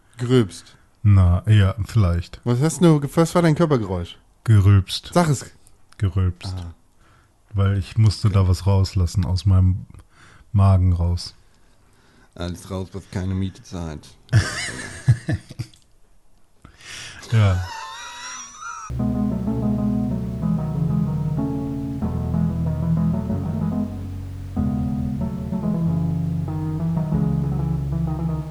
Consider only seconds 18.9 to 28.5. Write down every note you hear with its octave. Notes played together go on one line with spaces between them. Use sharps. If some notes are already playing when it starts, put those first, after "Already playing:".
Already playing: C#2 B2
G#3 B3
G#3 B3
F#3 A3
C#2 B2 A3 C#4
G#3 B3
G#3 B3
F#3 A3
E3 G#3
D#3 F#3
E1 D#2 C#3 E3
E3 G#3
D#3 F#3
A3 C#4
E1 E2 B2 F#3 A3
E3 G#3
E3
D#3
E3
E3 G#3
F#3 A3
F#1 F#2 C#3 F#3 A3
D#3 F#3
A3
E3 G#3
G#3 B3
E1 D#2 C#3 G#3 B3
F#3 A3
F#3 A3
E3 G#3
E3
F#1 F#2 C#3
D#3
E3
D#3 F#3
C#2 C#3 E3 G#3
E3
F#3
E3
E3
D#3
E3
D#3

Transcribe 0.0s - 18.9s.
Gerülpst. Na, ja, vielleicht. Was hast du, was war dein Körpergeräusch? Gerülpst. Sag es. Gerülpst. Ah. Weil ich musste da was rauslassen aus meinem Magen raus. Alles raus, was keine Miete zahlt. Ja.